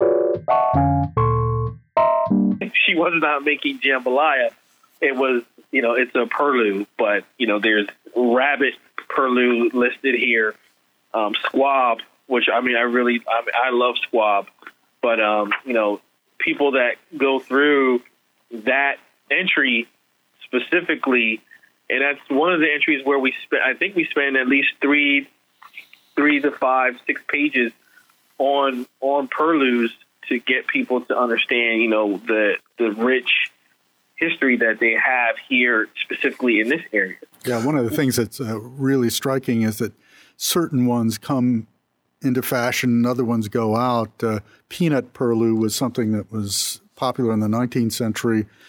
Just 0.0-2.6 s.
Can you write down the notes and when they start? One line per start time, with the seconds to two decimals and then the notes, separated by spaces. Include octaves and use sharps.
0.01 F4 F#4 G#4 B4 C#5 D5
0.48 D#5 E5 F#5 A5 C#6
0.74 F2 D3 C#4 F5 G#5
1.17 D2 A#2 A4 C6 C#6
1.97 D#5 E5 A#5 C6
2.30 G3 A#3 D4